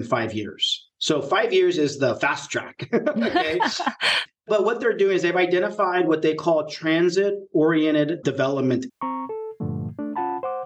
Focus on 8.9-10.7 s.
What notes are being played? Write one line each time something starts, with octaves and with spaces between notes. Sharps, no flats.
C4 A#5 C#6
A4
G2 A#2 D3 F3 A3
A3 D4
C#4 F4 F#5 A5 B5
C5 F#5 D6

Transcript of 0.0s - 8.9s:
five years. So five years is the fast track. okay. but what they're doing is they've identified what they call transit oriented development